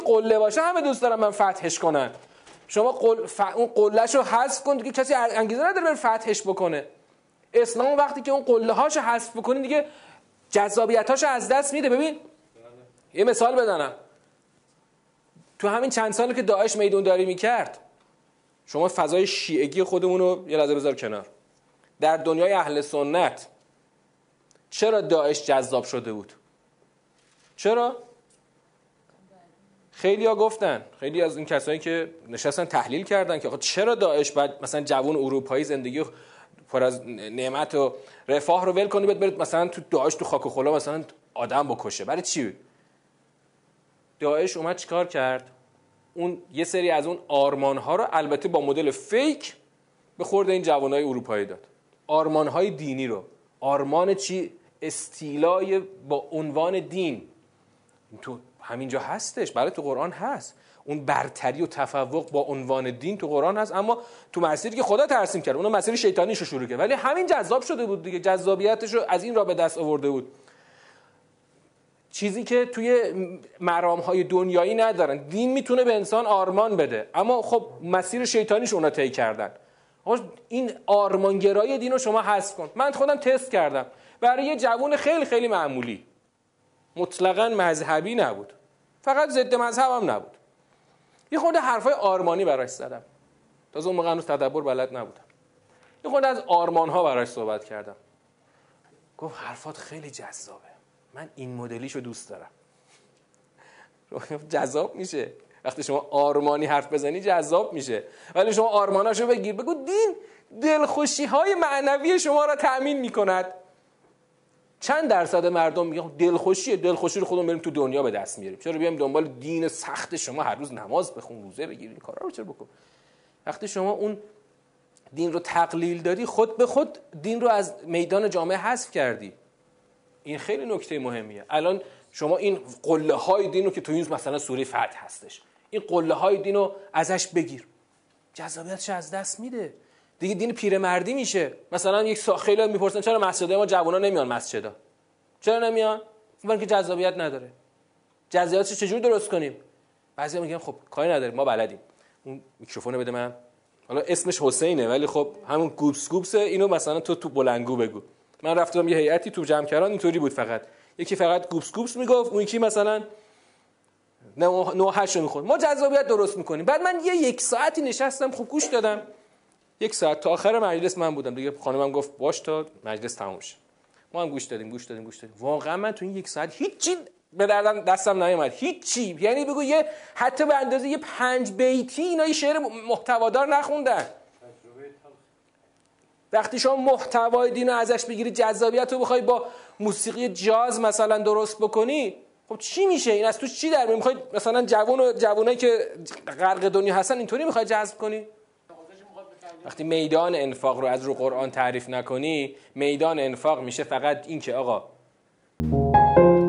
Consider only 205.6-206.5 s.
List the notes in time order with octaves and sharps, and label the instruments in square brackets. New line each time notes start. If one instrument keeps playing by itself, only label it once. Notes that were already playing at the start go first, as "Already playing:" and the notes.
Already playing: [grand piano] D#2
C#3
G#5
F3 C5